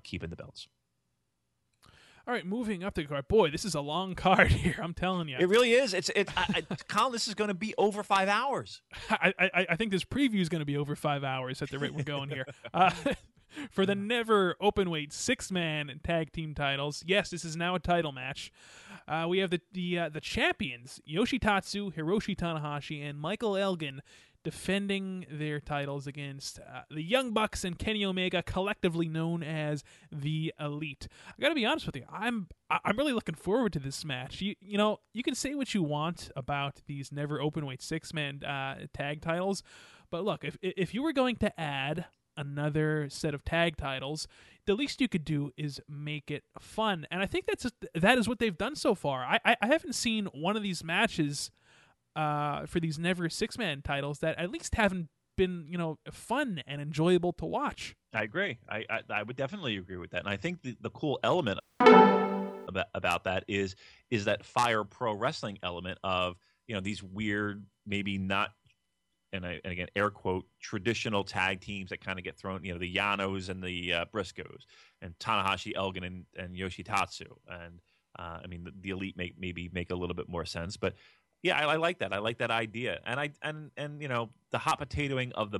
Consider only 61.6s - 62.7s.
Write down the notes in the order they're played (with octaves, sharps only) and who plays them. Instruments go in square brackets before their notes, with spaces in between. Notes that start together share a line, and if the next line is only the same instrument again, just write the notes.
[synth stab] B3
A4
G3